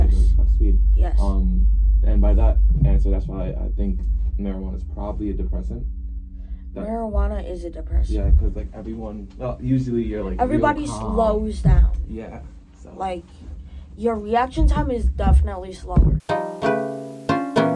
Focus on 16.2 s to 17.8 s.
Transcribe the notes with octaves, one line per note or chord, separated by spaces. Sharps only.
F3 G3 D#4
C#3 A3 G4 B4
C#4 D4 F4 C5
A#2 E3 A#3 B3 C#4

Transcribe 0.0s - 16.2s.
Yes. it's called speed. Yes. Um, and by that answer, that's why I think marijuana is probably a depressant. that- Marijuana is a depressant. Yeah, because like everyone, well, usually you're like Everybody slows down. Yeah. So. Like your reaction time is definitely slower.